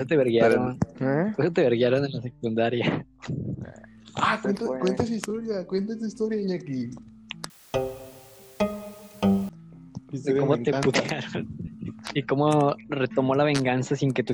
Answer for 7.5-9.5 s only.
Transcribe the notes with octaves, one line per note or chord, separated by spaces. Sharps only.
C3
G#3
G2